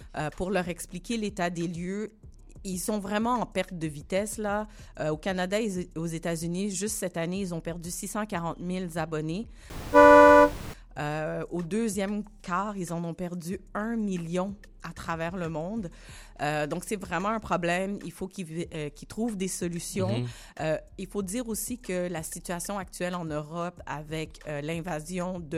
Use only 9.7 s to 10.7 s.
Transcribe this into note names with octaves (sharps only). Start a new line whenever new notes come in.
D4 B4